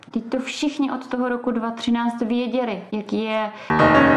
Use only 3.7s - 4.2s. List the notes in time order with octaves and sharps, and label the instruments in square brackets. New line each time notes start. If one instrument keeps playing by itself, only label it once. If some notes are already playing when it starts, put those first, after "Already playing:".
Already playing: [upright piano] D#2
F1 D#4
C#4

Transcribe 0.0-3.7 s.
Teď to všichni od toho roku 2013 věděli, jak je,